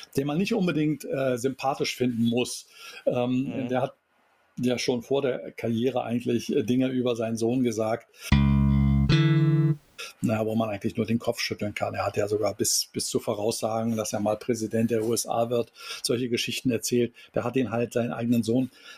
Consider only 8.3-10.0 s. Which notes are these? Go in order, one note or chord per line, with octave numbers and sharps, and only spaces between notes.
C#2
D3 E3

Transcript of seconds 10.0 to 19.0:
naja, wo man eigentlich nur den Kopf schütteln kann. Er hat ja sogar bis, bis zu voraussagen, dass er mal Präsident der USA wird, solche Geschichten erzählt. Der hat ihn halt seinen eigenen Sohn